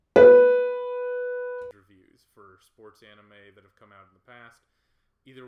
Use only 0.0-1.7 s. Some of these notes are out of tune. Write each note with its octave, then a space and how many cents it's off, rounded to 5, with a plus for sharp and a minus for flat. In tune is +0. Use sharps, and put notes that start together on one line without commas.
B4 +0